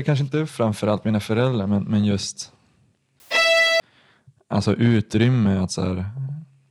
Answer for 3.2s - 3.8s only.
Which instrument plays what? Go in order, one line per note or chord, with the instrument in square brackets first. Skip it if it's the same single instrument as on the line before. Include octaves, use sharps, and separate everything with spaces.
[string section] E5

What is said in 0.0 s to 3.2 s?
kanske inte framförallt mina föräldrar men, men just